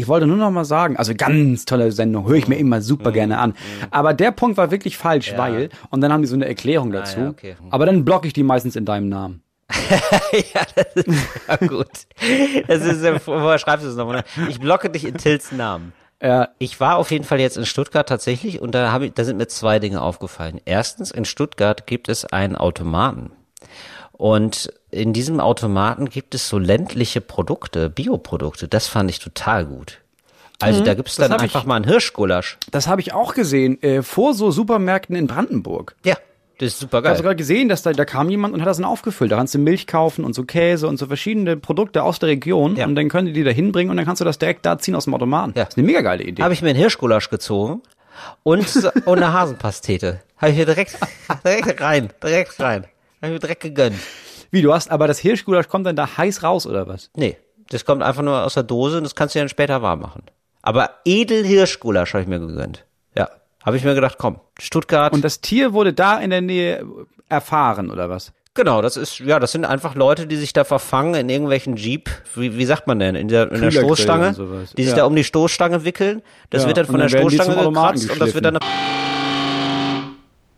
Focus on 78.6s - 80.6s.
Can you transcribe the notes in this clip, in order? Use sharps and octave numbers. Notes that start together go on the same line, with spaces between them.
C#3 G4